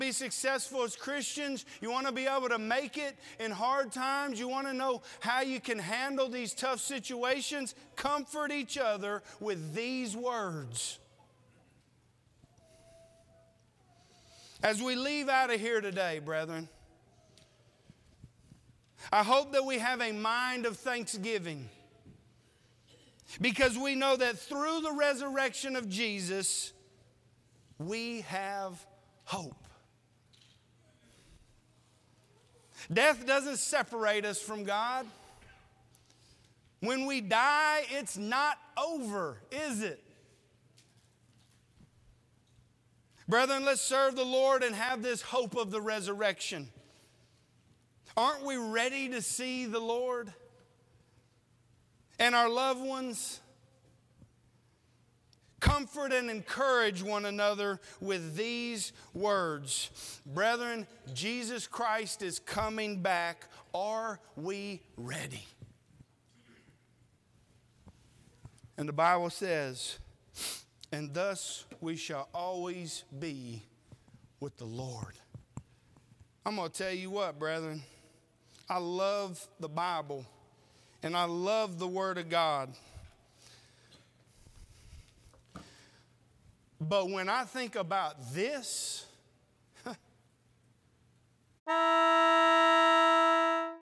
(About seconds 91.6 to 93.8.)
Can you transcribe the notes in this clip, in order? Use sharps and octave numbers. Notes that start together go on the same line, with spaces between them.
E4 A#5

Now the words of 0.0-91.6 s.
be successful as Christians? You want to be able to make it in hard times? You want to know how you can handle these tough situations? Comfort each other with these words. As we leave out of here today, brethren, I hope that we have a mind of thanksgiving because we know that through the resurrection of Jesus, we have hope. Death doesn't separate us from God. When we die, it's not over, is it? Brethren, let's serve the Lord and have this hope of the resurrection. Aren't we ready to see the Lord and our loved ones? Comfort and encourage one another with these words Brethren, Jesus Christ is coming back. Are we ready? And the Bible says, and thus we shall always be with the Lord. I'm going to tell you what, brethren. I love the Bible and I love the Word of God. But when I think about this,